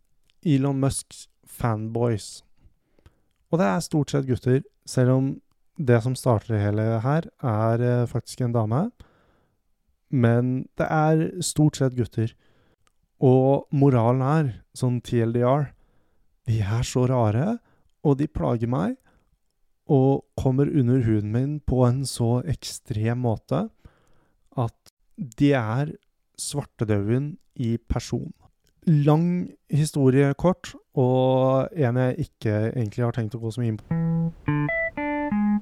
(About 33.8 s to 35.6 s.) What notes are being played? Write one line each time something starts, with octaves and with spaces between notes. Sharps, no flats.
E3
D3
E5
D4
G#3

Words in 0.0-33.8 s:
Elon Musks fanboys. Og det er stort sett gutter, selv om det som starter det hele her, er eh, faktisk en dame. Men det er stort sett gutter. Og moralen er, sånn TLDR, de er så rare, og de plager meg, og kommer under huden min på en så ekstrem måte at de er svartedauden i person. Lang historie kort, og en jeg ikke egentlig har tenkt å gå så mye inn